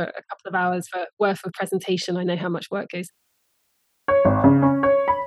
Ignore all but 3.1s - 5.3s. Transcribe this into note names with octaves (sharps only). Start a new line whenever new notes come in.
C#5
G#1
C#3
C#4
C#5
B5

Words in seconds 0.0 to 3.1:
a, a couple of hours for worth of presentation, I know how much work goes